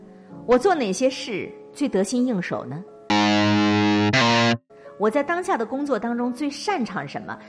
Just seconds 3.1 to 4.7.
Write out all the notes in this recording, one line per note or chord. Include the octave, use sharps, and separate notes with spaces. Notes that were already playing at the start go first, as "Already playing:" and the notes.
Already playing: G#2
C3
A#2